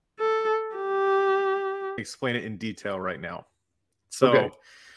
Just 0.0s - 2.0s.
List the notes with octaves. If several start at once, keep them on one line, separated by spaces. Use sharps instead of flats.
A4
G4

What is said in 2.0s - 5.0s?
explain it in detail right now. So okay.